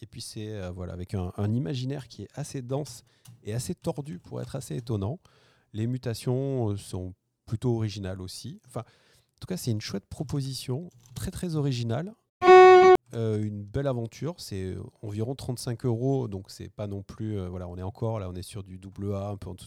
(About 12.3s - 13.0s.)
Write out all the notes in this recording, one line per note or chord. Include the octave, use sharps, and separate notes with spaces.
F#4